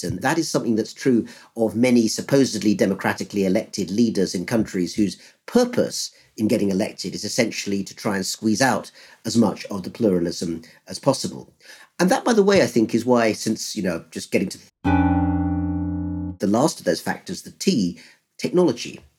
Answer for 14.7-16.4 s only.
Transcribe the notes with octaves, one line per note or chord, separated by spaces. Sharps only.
F2 C#4 D4 B4 G5 G#5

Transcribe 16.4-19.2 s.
the last of those factors, the T, technology,